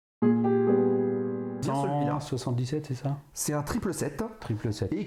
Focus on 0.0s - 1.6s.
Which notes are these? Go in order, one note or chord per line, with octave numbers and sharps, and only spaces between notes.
A#2 G#4
G4
G3 B3 G#4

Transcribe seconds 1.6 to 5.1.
bien celui-là. 777, c'est ça? C'est un triple 7 Triple 7. et